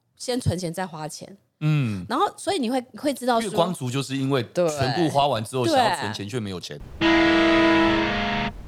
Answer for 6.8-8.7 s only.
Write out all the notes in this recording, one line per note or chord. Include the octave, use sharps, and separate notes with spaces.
G#3 A#3 E4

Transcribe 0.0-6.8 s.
先存钱再花钱。嗯。然后所以你会会知道说，月光族就是因为全部花完之后想要存钱却没有钱。